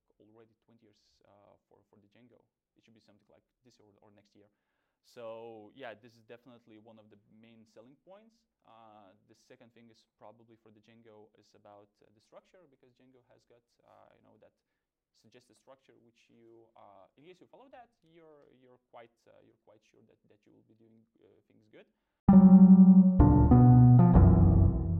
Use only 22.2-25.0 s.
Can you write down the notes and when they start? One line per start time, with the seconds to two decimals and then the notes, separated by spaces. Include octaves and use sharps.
22.29 F#3 G3
23.19 D1 C#2 A#2 D4
23.51 B2 B3
23.99 F3
24.13 F1 B1 F#2 E3